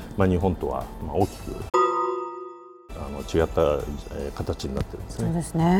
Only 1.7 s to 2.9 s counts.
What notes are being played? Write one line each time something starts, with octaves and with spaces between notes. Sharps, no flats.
F4 F#4 B4 A#5 D#6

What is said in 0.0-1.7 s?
まあ、日本とはまあ大きく